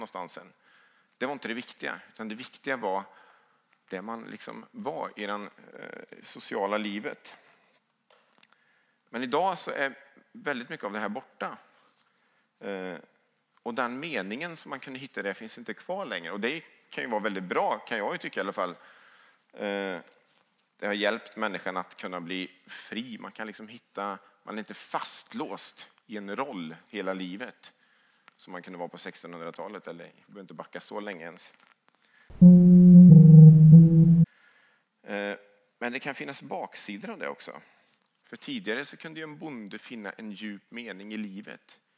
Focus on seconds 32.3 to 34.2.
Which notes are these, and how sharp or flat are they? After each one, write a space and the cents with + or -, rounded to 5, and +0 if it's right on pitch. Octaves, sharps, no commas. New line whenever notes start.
F3 +40
D#3 +10
E3 -5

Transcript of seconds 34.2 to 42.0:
Eh, men det kan finnas baksidor av det också. För tidigare så kunde ju en bonde finna en djup mening i livet,